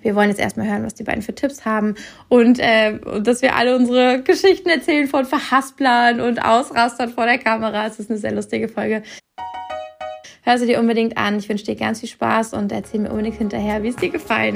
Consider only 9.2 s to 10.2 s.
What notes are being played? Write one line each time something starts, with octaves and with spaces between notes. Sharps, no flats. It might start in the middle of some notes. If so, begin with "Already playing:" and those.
F#5 A#5
F#5 A#5
D#5 F#5
D#5 F#5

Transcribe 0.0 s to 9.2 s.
Wir wollen jetzt erstmal hören, was die beiden für Tipps haben und, äh, dass wir alle unsere Geschichten erzählen von Verhasplern und Ausrastern vor der Kamera. Es ist eine sehr lustige Folge.